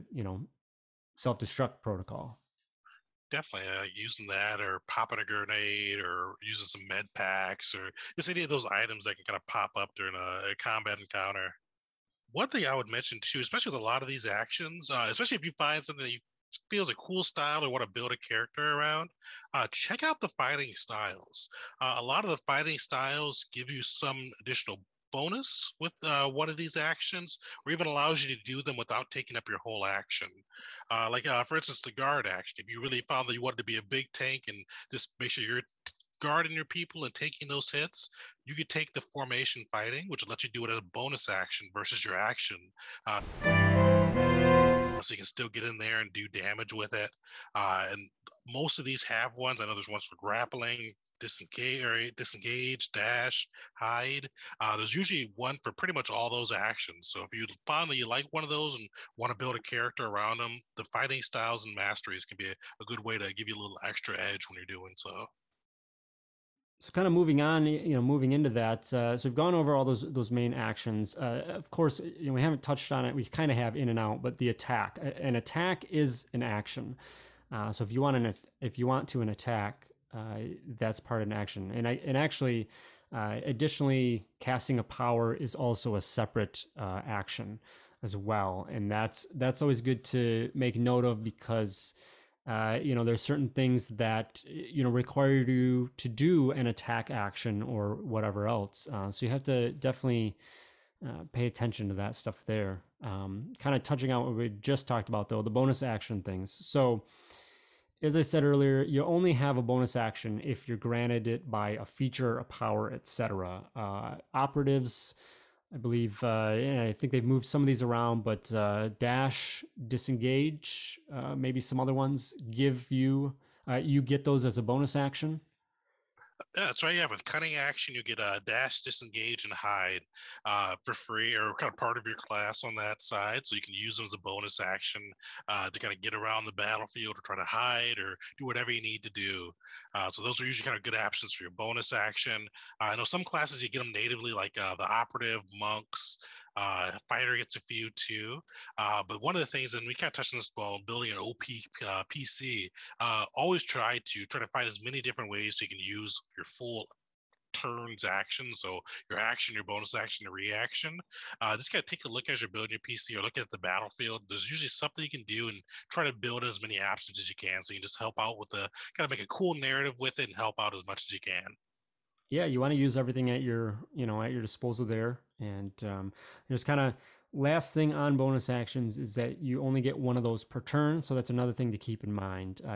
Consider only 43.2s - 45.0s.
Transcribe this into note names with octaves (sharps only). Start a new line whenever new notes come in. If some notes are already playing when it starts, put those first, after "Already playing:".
G2 E3 G3 D5
C5
E2 B2 B3 F4 C5